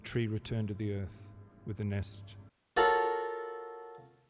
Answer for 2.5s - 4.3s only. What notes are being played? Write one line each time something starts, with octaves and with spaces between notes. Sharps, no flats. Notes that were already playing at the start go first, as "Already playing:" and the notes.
F4 F#4 A4 A#4 C#5 F#5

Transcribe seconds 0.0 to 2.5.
the tree returned to the earth with the nest